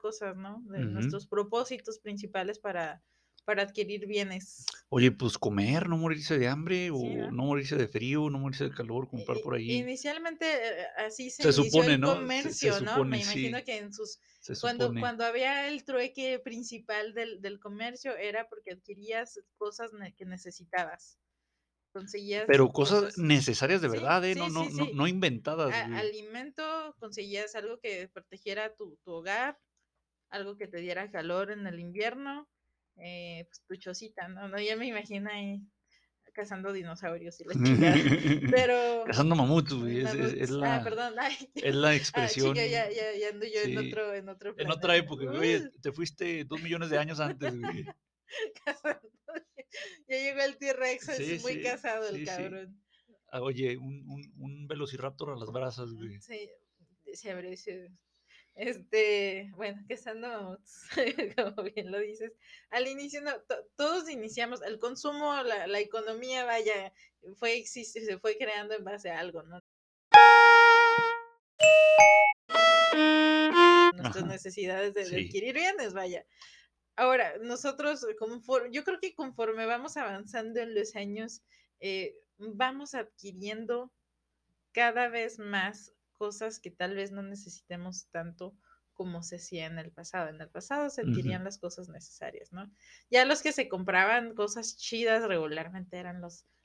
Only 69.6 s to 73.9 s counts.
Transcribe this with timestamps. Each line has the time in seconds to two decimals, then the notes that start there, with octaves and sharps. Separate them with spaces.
70.14 A#4 G#5
71.61 D#5 E7 F#7
71.98 G#5 C#7
72.52 E5
72.96 D#4
73.53 F4